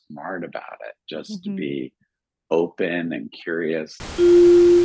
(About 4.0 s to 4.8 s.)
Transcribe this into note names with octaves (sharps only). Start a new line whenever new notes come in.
F4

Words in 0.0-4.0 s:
smart about it, just to Mhm. be open and curious